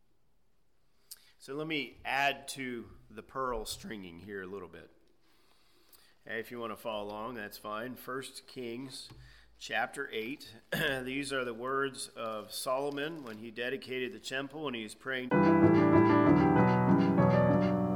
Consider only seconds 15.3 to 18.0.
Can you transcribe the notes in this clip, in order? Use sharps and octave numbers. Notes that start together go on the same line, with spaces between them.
G2 E3 G3 B4
E4
A2 E3 G3 E4
D4
A2 G3 E4
D4
E2 D3 F#3 E4
G4
B2 F#3 B4
F#2 E3 G3
E2 B2 F#3 C#5
D5
G2 F#3